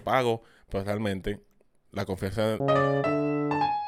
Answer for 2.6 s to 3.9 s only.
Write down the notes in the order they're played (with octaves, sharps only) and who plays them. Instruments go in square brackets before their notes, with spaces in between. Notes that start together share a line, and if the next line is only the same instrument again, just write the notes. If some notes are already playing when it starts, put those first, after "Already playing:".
Already playing: [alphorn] C#3
[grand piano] D#5
D5
[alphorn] D3 [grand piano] E5
[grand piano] A5
G#5